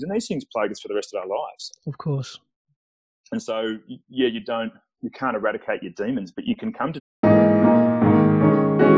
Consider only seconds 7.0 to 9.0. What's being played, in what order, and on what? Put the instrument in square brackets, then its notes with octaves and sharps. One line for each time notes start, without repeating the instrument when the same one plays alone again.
[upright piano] G#2 E3 A#3 D#4
A#2 A#3 D#4
G#2 D#3 A#3
D#3 G#3 C#4
E3 G#3 C#4 F#4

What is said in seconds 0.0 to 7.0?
And these things plague us for the rest of our lives. Of course. And so, yeah, you don't, you can't eradicate your demons, but you can come to